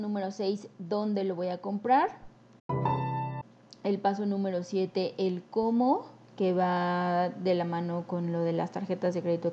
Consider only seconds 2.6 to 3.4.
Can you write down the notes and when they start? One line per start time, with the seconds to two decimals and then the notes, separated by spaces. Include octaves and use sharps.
2.69 C2 C3 E3 B5
2.85 A5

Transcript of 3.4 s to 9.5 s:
El paso número 7, el cómo que va de la mano con lo de las tarjetas de crédito